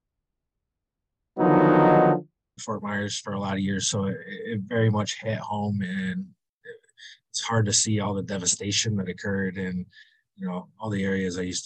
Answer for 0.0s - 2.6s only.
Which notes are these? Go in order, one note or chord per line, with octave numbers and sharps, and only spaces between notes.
D3 D#3 F3 F#3 B3 D#4